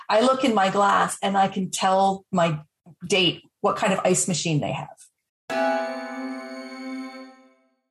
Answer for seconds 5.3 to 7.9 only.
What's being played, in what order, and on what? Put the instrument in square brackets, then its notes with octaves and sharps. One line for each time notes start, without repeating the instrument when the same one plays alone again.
[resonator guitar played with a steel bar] B3 G4 [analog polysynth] C4 C#7 [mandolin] E5 G#5